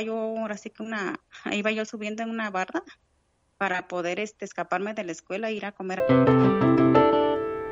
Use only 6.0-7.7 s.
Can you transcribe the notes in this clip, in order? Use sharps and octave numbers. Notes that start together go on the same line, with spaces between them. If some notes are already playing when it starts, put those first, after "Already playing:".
Already playing: C5 E5
C3 B4
C3 A4
G3 G4
C3 E4
C3 E4
D4 A4
D4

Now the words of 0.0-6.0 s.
yo ahora sí que una iba yo subiendo en una barra para poder este escaparme de la escuela ir a comer